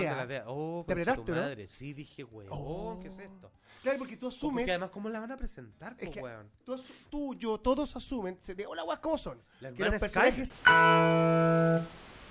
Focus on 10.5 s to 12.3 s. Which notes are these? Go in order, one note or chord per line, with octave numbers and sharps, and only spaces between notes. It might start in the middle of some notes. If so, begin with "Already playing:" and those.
E3 A4 B5 F#6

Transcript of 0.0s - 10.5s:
de- Oh, ¿Te apretaste, tu no? madre. Sí, dije, weón, Oh. ¿qué es esto? Claro, porque tú asumes. Porque además, ¿cómo la van a presentar, Es po, que weón? tú, tú, yo, todos asumen, te, hola, weas, ¿cómo son? La que los personajes